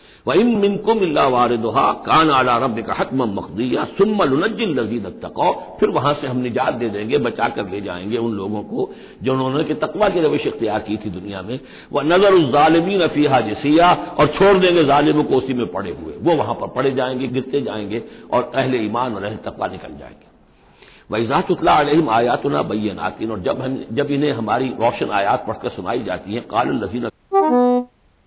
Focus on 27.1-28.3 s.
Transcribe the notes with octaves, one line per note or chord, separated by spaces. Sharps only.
G4
D#4
B3